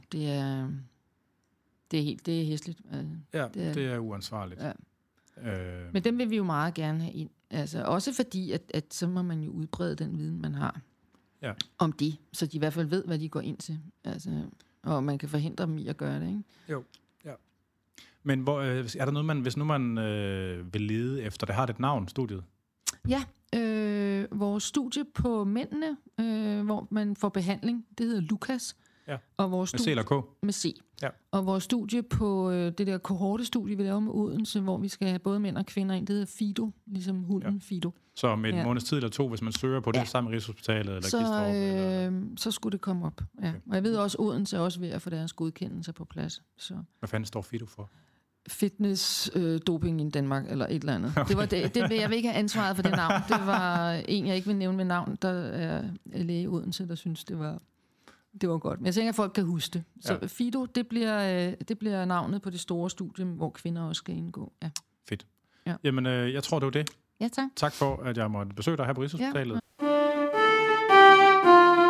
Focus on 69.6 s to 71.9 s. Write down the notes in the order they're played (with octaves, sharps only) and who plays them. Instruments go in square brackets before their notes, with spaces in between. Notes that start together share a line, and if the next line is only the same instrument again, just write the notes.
[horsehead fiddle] D4
A4
G4
F4